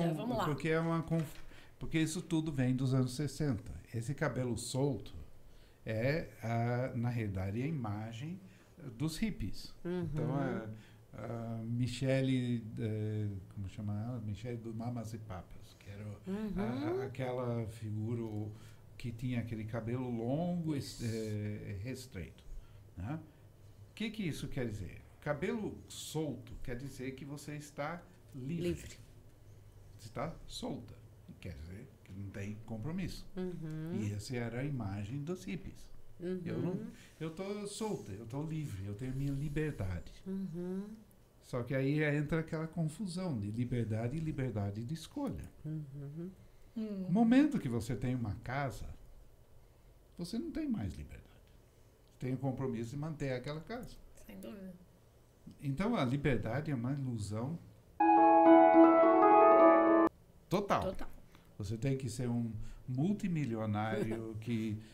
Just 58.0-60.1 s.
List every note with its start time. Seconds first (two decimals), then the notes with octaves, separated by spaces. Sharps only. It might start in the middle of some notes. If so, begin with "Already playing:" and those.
Already playing: E4 F#5 G#5
58.17 A3
58.45 E4 F#5
58.74 E4
58.84 E5
59.03 A3 F#4
59.22 G#4
59.31 A3
59.41 A4
59.51 C#5
59.59 E4 D5
59.87 G#3